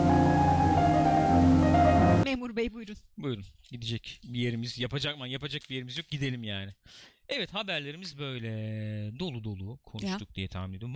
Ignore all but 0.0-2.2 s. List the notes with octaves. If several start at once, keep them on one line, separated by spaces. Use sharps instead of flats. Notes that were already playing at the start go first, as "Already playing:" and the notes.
Already playing: F2 D3 F3 F5
G#5
G#5
G#5
G5
G2 D#3 G#5
F5
D#5
G5
F5
F2 D#3
D#5
F5
D#5
G#2 F3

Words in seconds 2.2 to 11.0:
Memur bey buyurun. Buyurun gidecek bir yerimiz yapacak mı yapacak bir yerimiz yok gidelim yani. Evet haberlerimiz böyle dolu dolu konuştuk diye tahmin ediyorum.